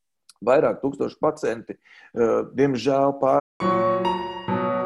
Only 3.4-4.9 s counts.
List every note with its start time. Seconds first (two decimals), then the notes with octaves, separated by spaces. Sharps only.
3.60 A#2 F#3 C#6
4.05 A#5
4.48 B2 F#3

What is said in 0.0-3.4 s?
vairāk tūkstoši pacienti, eh, diemžēl,